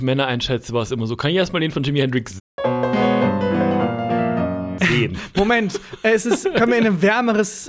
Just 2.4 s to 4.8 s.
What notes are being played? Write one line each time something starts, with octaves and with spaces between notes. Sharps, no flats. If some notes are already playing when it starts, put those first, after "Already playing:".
C#5
B2 C5
C5
G#3 B3
C#5
G2 C5
B4
E3 G3 B3
C5
F#5
A#2 F5
F5
F3 A#3
E5
F#2 D#5